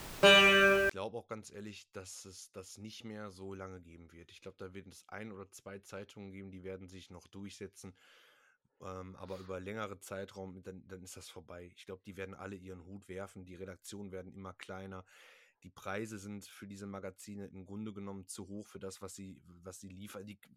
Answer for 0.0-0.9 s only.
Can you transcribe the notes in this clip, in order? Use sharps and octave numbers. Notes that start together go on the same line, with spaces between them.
G3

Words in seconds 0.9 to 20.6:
glaube auch ganz ehrlich, dass es das nicht mehr so lange geben wird. Ich glaube, da wird es ein oder zwei Zeitungen geben, die werden sich noch durchsetzen. Ähm, aber über längere Zeitraum, dann, dann ist das vorbei. Ich glaube, die werden alle ihren Hut werfen. Die Redaktionen werden immer kleiner. Die Preise sind für diese Magazine im Grunde genommen zu hoch für das, was sie, was sie liefern. Die